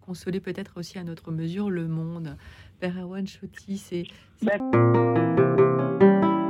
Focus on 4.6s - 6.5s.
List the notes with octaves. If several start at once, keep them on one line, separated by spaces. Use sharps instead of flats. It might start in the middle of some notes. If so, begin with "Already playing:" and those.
Already playing: C4
A#2
A#3
E3
C3
C3
C#4
G3
E4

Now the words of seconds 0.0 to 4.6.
consoler peut-être aussi à notre mesure le monde. Père Erwan Chotti, c'est. Ben,